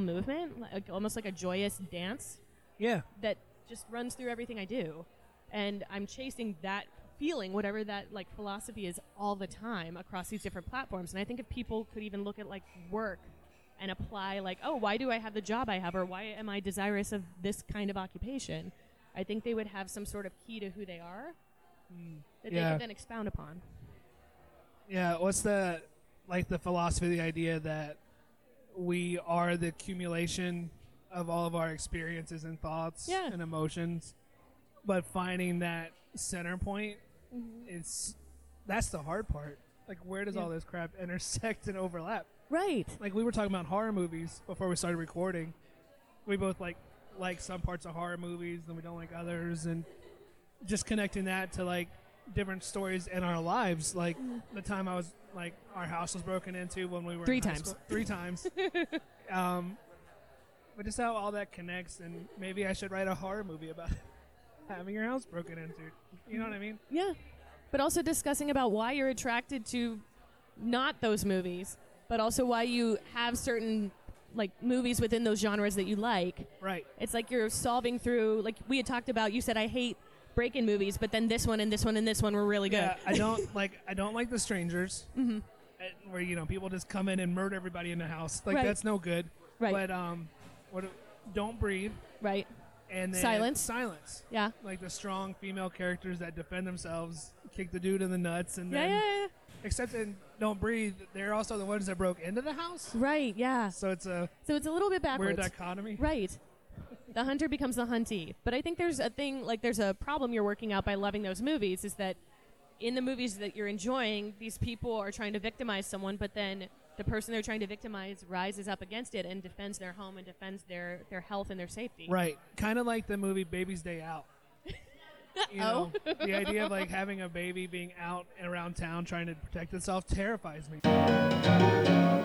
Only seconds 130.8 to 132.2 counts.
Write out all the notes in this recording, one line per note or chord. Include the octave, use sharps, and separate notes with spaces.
F#2 D3 D#3 A#3 C#4 E4
B4 C#5
C4
A2 D#3 F3 B3 A#4
D#4 F#4 G4 A4 A#4
C#3 F3 G#3 A3 C#4 D#4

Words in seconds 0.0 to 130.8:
movement, like almost like a joyous dance Yeah. that just runs through everything I do. And I'm chasing that feeling, whatever that like philosophy is all the time across these different platforms. And I think if people could even look at like work and apply like, oh, why do I have the job I have or why am I desirous of this kind of occupation? I think they would have some sort of key to who they are that they Yeah. could then expound upon. Yeah, what's the like the philosophy, the idea that we are the accumulation of all of our experiences and thoughts Yeah. and emotions, but finding that center point Mm-hmm. is that's the hard part. Like, where does Yeah. all this crap intersect and overlap? Right. Like we were talking about horror movies before we started recording. We both like like some parts of horror movies, and we don't like others, and just connecting that to like different stories in our lives. Like the time I was like our house was broken into when we were Three in high times. school. three times. um, but just how all that connects, and maybe I should write a horror movie about having your house broken into. You know what I mean? Yeah. But also discussing about why you're attracted to not those movies, but also why you have certain like movies within those genres that you like. Right. It's like you're solving through like we had talked about, you said I hate break-in movies, but then this one and this one and this one were really good. Yeah, I don't like I don't like the strangers, mm-hmm. where you know people just come in and murder everybody in the house. Like Right. that's no good. Right. But um, what? Don't breathe Right. and then Silence. Silence. Yeah. Like the strong female characters that defend themselves, kick the dude in the nuts, and then yeah, yeah. except in Don't Breathe, they're also the ones that broke into the house. Right, yeah. So it's a So it's a little bit weird backwards. dichotomy. Right. The hunter becomes the huntee. But I think there's a thing, like, there's a problem you're working out by loving those movies is that in the movies that you're enjoying, these people are trying to victimize someone, but then the person they're trying to victimize rises up against it and defends their home and defends their, their health and their safety. Right. Kind of like the movie Baby's Day Out. You know, oh. the idea of like having a baby being out and around town trying to protect itself terrifies me.